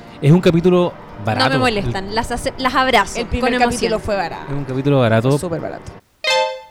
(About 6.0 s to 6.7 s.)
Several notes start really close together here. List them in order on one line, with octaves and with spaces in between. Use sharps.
D#5 C5 A5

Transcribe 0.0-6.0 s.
Es un capítulo barato. No me molestan, las, ace- las abrazo El primer con capítulo emoción. fue Es barato. un capítulo barato Súper barato.